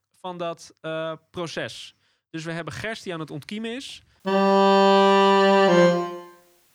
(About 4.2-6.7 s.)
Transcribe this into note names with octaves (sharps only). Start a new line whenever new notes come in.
G3
F3